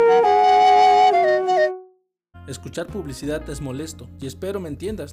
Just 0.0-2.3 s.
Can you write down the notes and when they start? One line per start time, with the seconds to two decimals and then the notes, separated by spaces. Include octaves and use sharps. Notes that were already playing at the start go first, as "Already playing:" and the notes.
Already playing: A#4
0.09 F#5
0.23 G#4 F#5
1.12 F#4 F5
1.24 D#5
1.46 F#5
1.57 D#5